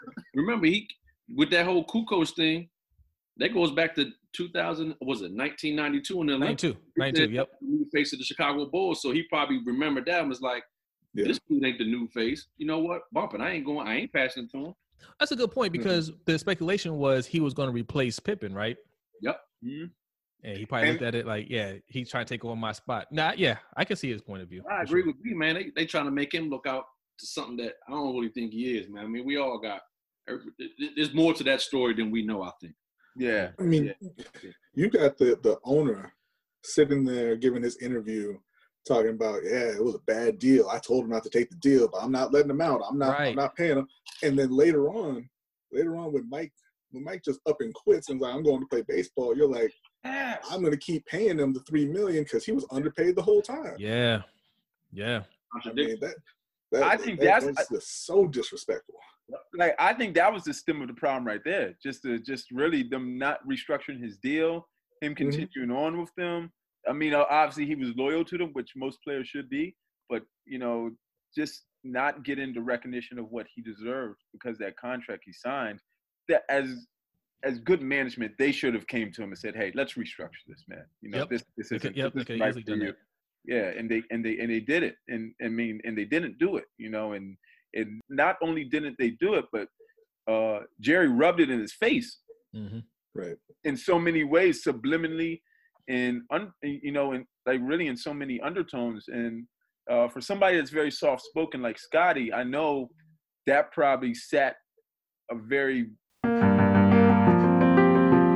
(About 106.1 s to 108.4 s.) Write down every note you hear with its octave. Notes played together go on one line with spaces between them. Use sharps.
A#3
G2
G2
G2
A#3
A#3
F3
C4
C4
G4
C4
F3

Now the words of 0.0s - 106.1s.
remember, he with that whole Kukoc thing. That goes back to 2000. Was it 1992 in the Olympics? 92. 92. Yep. New face of the Chicago Bulls, so he probably remembered that and was like, Yeah. "This dude ain't the new face. You know what? Bumping. I ain't going. I ain't passing to him." That's a good point because the speculation was he was going to replace Pippen, right? Mhm. And he probably And- looked at it like, yeah, he's trying to take over my spot. Nah, yeah, I can see his point of view. I agree sure. with you, man. They they trying to make him look out to something that I don't really think he is, man. I mean, we all got. There's more to that story than we know. I think. Yeah. I mean, you got the the owner sitting there giving this interview, talking about, yeah, it was a bad deal. I told him not to take the deal, but I'm not letting him out. I'm not. Right. I'm not paying him. And then later on, later on, when Mike when Mike just up and quits and like, I'm going to play baseball, you're like, I'm going to keep paying him the three million because he was underpaid the whole time. Yeah. Yeah. I mean that. that I think that- that's- just so disrespectful. Like I think that was the stem of the problem right there. Just to just really them not restructuring his deal, him continuing on with them. I mean, obviously he was loyal to them, which most players should be, but you know, just not getting the recognition of what he deserved because that contract he signed. That as as good management, they should have came to him and said, "Hey, let's restructure this, man. You know, Yep. this this isn't yep, this they right for you." that. Yeah, and they and they and they did it, and I mean, and they didn't do it, you know, and and not only didn't they do it, but uh, Jerry rubbed it in his face hmm Right. in so many ways, subliminally, and un, you know, and like really in so many undertones. And uh, for somebody that's very soft spoken like Scottie, I know that probably sat a very